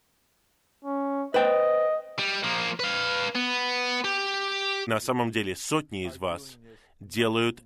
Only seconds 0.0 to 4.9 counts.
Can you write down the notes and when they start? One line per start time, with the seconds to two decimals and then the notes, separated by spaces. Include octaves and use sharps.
0.85 C#4
1.34 B4 C5 D#5 G5
2.19 G3
2.44 F3 A#3
2.80 B4 F5
3.35 B3
4.04 G4